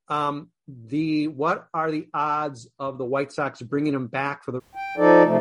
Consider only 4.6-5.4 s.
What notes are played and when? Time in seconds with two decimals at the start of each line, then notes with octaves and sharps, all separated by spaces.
4.75 G5
4.97 F3 D#4 A4 D5
5.25 C3 F3 A3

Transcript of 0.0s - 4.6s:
Um, the what are the odds of the White Sox bringing him back for the